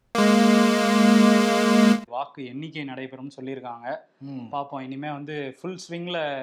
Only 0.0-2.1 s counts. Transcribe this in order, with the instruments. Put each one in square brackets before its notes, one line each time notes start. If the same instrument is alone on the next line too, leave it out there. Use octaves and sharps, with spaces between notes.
[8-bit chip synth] G#3 A#3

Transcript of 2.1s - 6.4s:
வாக்கு எண்ணிக்கை நடைபெறும் சொல்லியிருக்காங்க. பார்ப்போம். இனிமே வந்து ஃபுல் ஸ்விங்ல